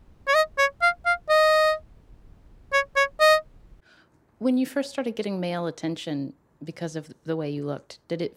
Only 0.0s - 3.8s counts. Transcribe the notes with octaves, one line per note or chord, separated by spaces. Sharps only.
C#5
D#5
C#5
F5
F5
D#5
C#5
C#5
D#5